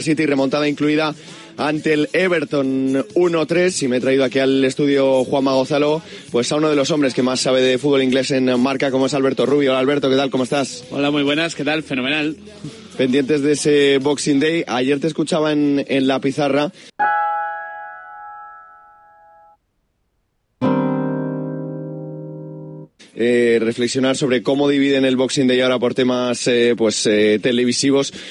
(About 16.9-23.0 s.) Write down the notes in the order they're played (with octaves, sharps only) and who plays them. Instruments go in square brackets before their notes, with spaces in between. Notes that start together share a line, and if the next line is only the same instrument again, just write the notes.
[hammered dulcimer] E5 F#5 G#5
[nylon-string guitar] D#3 G3 G#3 B3 C4 D4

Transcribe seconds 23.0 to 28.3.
eh, reflexionar sobre cómo dividen el Boxing Day ahora por temas eh, pues eh, televisivos